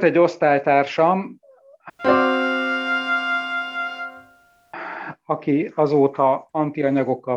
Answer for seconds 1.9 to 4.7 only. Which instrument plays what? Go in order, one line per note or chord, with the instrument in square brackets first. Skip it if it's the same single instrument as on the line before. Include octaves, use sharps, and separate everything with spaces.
[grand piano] C4 F#4 D5 [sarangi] F5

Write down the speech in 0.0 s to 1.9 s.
egy osztálytársam,